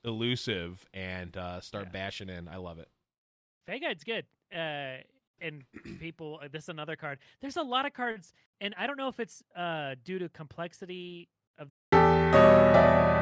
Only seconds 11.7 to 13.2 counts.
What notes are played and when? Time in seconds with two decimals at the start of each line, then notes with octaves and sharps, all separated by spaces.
11.92 E2 G4 A4
12.33 B2 G3 C#5 D#5
12.74 E2 D5 E5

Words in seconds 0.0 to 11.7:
elusive and uh, start Yeah. bashing in. I love it. Fae Guide's good. Uh, and people, this is another card. There's a lot of cards, and I don't know if it's uh, due to complexity of